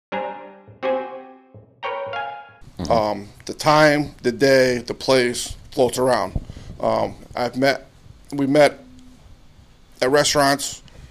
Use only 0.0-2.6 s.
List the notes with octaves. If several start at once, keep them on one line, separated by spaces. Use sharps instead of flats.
G3 D4 C5 G#5 A#5
C4 F#4 G4 C5 G#5
A#4 B4 C#5 G5 A#5
F5 G#5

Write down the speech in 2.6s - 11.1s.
Um, the time, the day, the place floats around. Um, I've met, we met at restaurants,